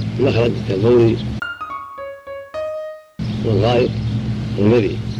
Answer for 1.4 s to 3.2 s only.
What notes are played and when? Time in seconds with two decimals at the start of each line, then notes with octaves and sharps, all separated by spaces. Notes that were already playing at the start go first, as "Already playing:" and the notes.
1.42 F6
1.61 D#6
1.70 C#6
1.98 C#5
2.27 C#5
2.54 D#5